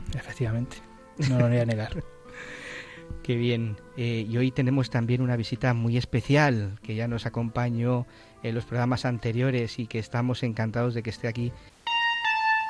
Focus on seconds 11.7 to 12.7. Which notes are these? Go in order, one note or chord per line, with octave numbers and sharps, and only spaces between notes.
A#5
A5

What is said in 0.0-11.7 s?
efectivamente. No lo voy a negar. Qué bien. Eh, y hoy tenemos también una visita muy especial que ya nos acompañó en los programas anteriores y que estamos encantados de que esté aquí